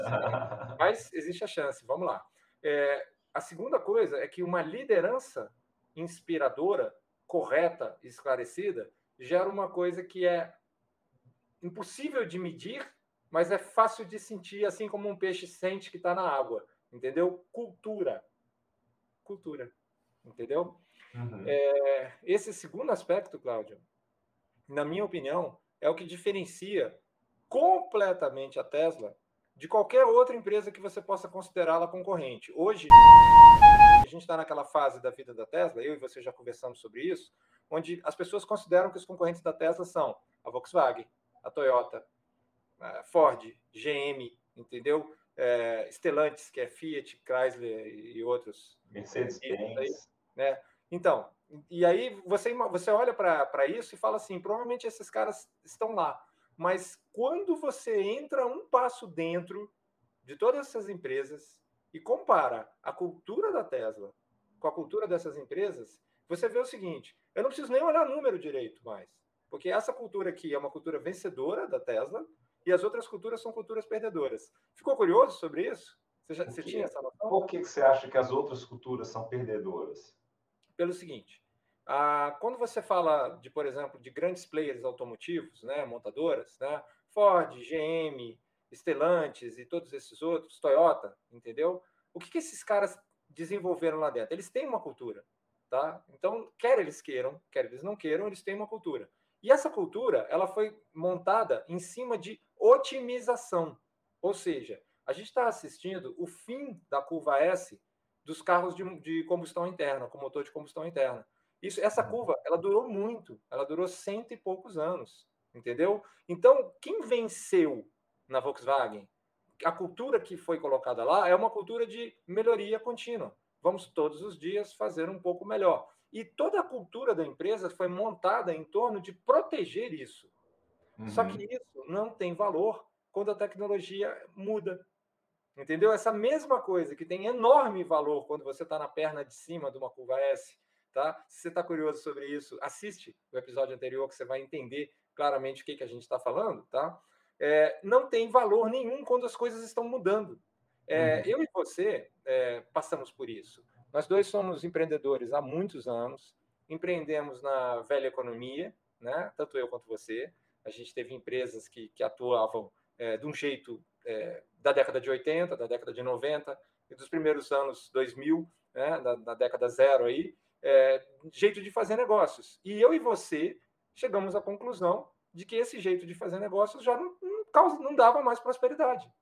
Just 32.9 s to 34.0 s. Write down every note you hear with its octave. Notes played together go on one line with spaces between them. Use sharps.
A#5
G#5
G#5